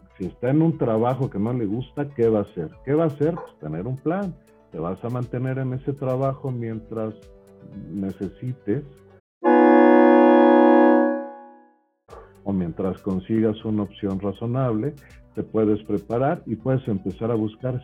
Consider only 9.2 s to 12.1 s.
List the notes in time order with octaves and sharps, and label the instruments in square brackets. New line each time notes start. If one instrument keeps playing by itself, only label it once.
[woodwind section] B3 D#4 F4 B4 C#5 G#5